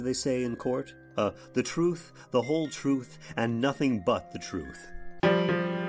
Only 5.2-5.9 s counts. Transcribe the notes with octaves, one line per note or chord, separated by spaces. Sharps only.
F3 G3
F3